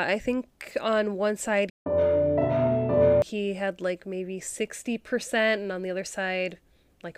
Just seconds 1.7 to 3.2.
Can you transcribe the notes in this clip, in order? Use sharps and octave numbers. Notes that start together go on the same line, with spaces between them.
F2 D5
D3
B2 E5
A3
F2 D5